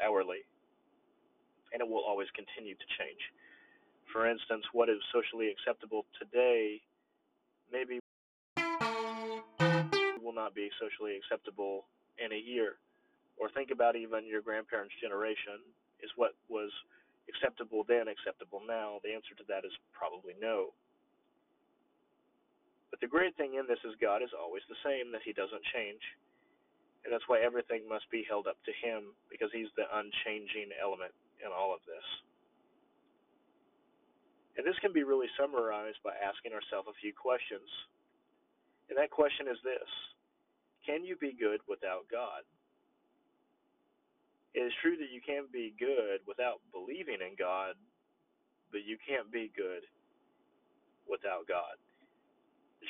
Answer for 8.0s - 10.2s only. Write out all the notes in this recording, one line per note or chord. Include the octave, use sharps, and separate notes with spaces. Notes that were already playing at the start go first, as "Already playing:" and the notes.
E4
A3
D#3
G4